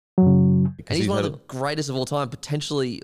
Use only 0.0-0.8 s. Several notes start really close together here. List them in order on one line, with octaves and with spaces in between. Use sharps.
F#3 F#2 C#3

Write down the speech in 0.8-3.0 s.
And he's, he's one of the greatest of all time, potentially